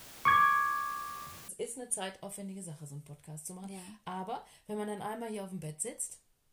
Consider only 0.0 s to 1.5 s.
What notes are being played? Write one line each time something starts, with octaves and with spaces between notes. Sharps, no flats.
C#6 D6 G#6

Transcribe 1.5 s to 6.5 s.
Es ist eine zeitaufwendige Sache, so einen Podcast zu machen. Ja. Aber wenn man dann einmal hier auf dem Bett sitzt,